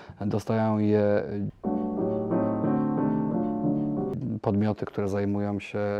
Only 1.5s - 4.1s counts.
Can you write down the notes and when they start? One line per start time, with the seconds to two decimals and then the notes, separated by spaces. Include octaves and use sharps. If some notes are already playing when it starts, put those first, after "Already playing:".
1.64 G2 F#3 A3 D4 F#4
1.97 A2 F#3 A3 D#4 G4
2.30 A2 F#3 A3 C4 D#4
2.63 D3 A3 C4 F#4
2.96 C3 D#3 A3 D4
3.30 A#2 F#3 A3 D4
3.63 D3 F#3 A3 D#4
3.97 C3 G3 C4 F#4